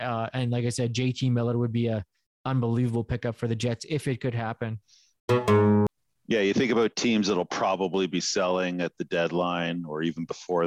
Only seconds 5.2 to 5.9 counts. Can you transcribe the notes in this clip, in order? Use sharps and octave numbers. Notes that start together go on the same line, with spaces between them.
B2
G#2